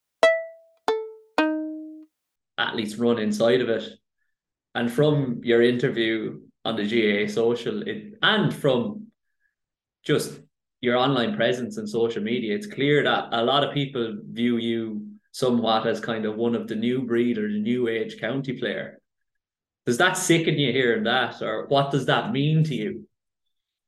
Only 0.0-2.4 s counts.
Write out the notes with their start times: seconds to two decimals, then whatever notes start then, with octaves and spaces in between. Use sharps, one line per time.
0.23 E5
0.88 A4
1.38 D#4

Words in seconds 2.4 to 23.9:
athletes run inside of it. And from your interview on the GAA social, it, and from just your online presence and social media, it's clear that a lot of people view you somewhat as kind of one of the new breed or the new age county player. Does that sicken you hearing that, or what does that mean to you?